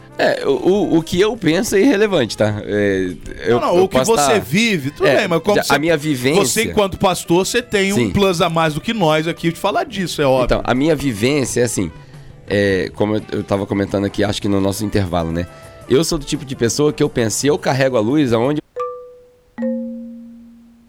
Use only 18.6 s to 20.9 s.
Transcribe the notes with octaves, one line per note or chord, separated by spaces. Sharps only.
B4 D6
A#3 C5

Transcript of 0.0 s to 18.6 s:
É, o, o, que eu penso é irrelevante, tá? É, eu, não, não, eu o que posso você tá- vive, tudo É, bem, mas como a minha vivência- Você, enquanto pastor, você tem um Sim. plus a mais do que nós aqui de falar disso, é óbvio. Então, a minha vivência é assim, é, como eu, eu tava comentando aqui, acho que no nosso intervalo, né? Eu sou do tipo de pessoa que eu penso, se eu carrego a luz, aonde